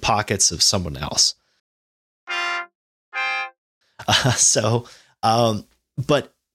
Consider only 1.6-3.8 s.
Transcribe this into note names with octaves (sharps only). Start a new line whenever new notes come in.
G3 C4 F4
F4 G#4 C5 G5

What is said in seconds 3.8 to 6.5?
Uh, so, um, but